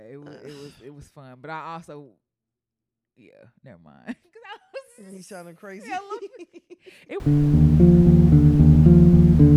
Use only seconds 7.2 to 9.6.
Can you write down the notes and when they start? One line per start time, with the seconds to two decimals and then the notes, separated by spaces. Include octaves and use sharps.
7.26 D3
7.53 D#2
7.80 F3
8.06 D#2
8.32 D3
8.59 D#2
8.86 F3
9.13 D#2
9.39 D3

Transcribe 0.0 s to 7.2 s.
It was. It was. It was fun. But I also, yeah, never mind. 'Cause I was. You sounding crazy. Yeah, it